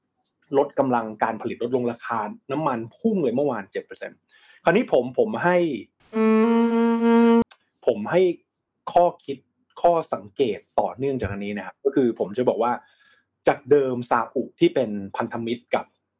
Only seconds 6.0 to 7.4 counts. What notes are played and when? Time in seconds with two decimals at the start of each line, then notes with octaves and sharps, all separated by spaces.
6.14 A3
6.43 A#3
6.73 A#3
7.02 A#3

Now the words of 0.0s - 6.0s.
ลดกำลังการผลิตลดลงราคาน้ำมันพุ่งเลยเมื่อวาน 7%คราวนี้ผมผมให้